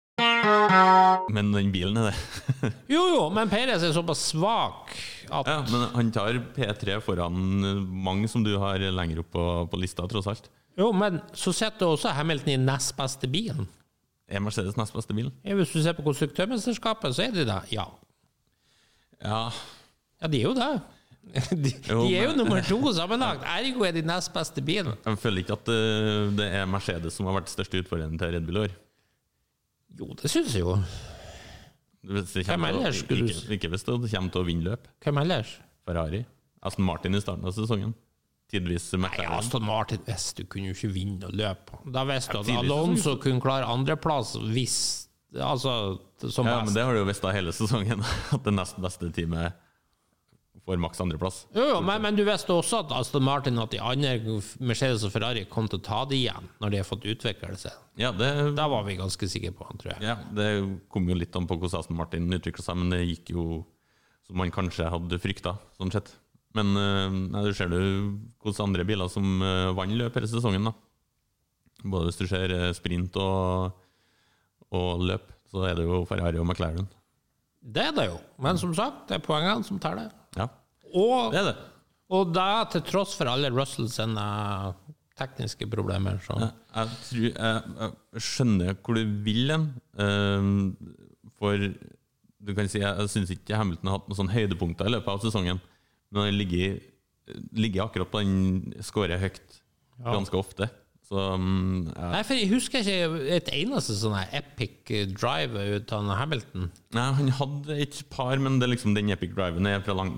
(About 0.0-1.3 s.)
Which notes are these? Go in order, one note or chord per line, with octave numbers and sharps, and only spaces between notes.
A#3
G#3
F#3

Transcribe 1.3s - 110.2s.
Men den bilen er det. Jo, jo, men Perez er såpass svak at ja, men han tar P3 foran mange som du har lenger opp på, på lista, tross alt. Jo, men så sitter også Hamilton i nest beste bilen. Er Mercedes nest beste bilen? Ja, Hvis du ser på konstruktørmesterskapet, så er de det. Ja. Ja. ja, de er jo det. De, de er jo nummer to sammenlagt. Ergo er de nest beste bilen. Jeg føler ikke at eh, det er Mercedes som har vært største utfordreren til Red Bull i år. Jo, det syns jeg jo. Hvis Hvem å- ellers skulle ikke, ikke hvis det kommer til å vinne løp. Hvem ellers? Ferrari. Aston Martin i starten av sesongen. Tidvis Nei, McLaren. Aston Martin visste du kunne jo ikke vinne og løpe. Da visste du at Alonso kunne klare andreplass hvis Altså, som Ja, men det har du jo visst hele sesongen, at det nest beste teamet får maks andreplass. Jo, jo, men, men du visste også at Aston Martin at de andre, Mercedes og Ferrari, kom til å ta det igjen når de har fått utvikle seg. Ja, det, Da var vi ganske sikre på, tror jeg. ja, det kom jo litt an på hvordan Aston Martin utvikla seg, men det gikk jo som man kanskje hadde frykta, sånn sett. Men eh, nei, du ser du hvordan andre biler som uh, vant løp hele sesongen, da. Både hvis du ser eh, sprint og, og løp, så er det jo Ferrari og McLaren. Det er det jo. Men som sagt, det er poengene som teller. Ja, Og, det er det. og det til tross for alle Russell sine tekniske problemer. Så. Jeg, jeg, tror, jeg, jeg skjønner hvor du vil hen. ehm, for du kan si, jeg syns ikke Hamilton har hatt noen sånne høydepunkter i løpet av sesongen. Men han ligger, ligger akkurat på den skårer høyt ganske ofte. Så um, jeg, Nei, for jeg husker ikke et eneste sånn epic drive ut av Hamilton. nei, Han hadde et par, men det er liksom den epic driven er fra langt